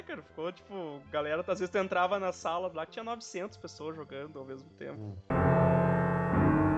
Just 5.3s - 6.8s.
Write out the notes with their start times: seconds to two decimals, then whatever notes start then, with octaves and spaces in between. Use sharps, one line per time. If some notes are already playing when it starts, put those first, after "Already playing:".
Already playing: F#1 F2 C3
6.32 G1 F#2 D#3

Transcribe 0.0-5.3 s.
cara, ficou tipo. Galera, às vezes tu entrava na sala lá que tinha 900 pessoas jogando ao mesmo tempo. Hum.